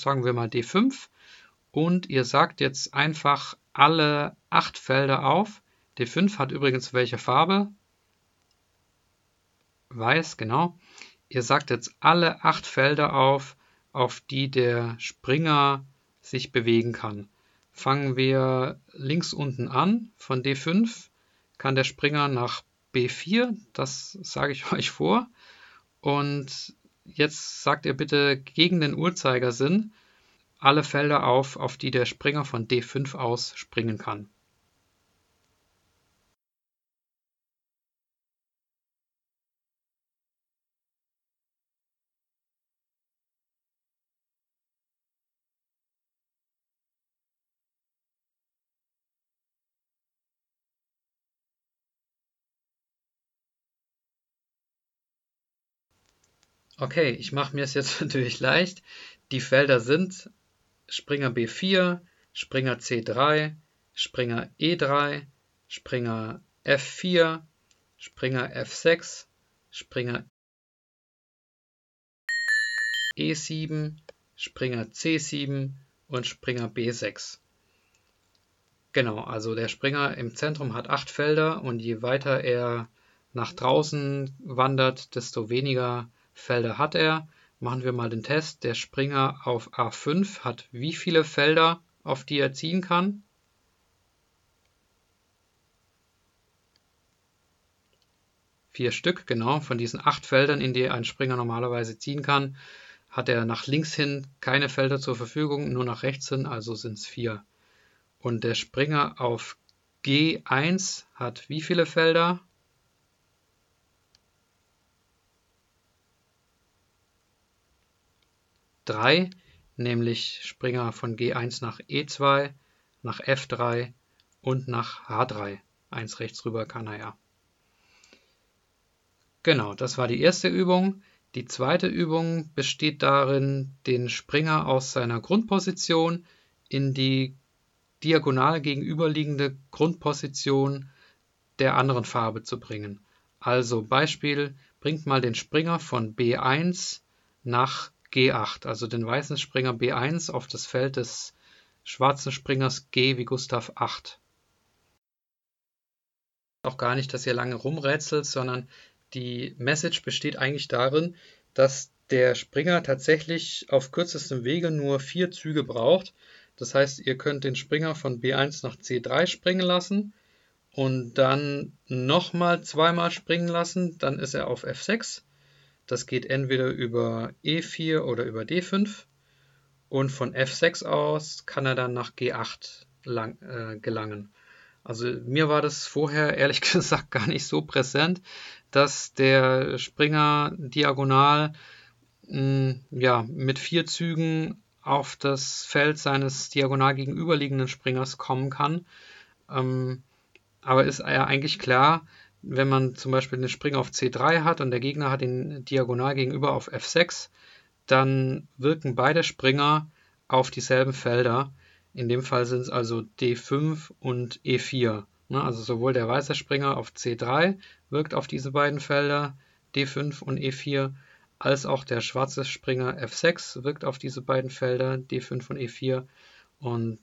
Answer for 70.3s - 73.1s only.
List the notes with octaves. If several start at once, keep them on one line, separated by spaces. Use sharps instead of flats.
A#6
A6
A6
G7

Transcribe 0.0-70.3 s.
sagen wir mal D5 und ihr sagt jetzt einfach alle acht Felder auf. D5 hat übrigens welche Farbe? Weiß, genau. Ihr sagt jetzt alle acht Felder auf, auf die der Springer sich bewegen kann. fangen wir links unten an. Von D5 kann der Springer nach B4, das sage ich euch vor. Und jetzt sagt ihr bitte gegen den Uhrzeigersinn alle Felder auf, auf die der Springer von D5 aus springen kann. Okay, ich mache mir es jetzt natürlich leicht. Die Felder sind Springer B4, Springer C3, Springer E3, Springer F4, Springer F6, Springer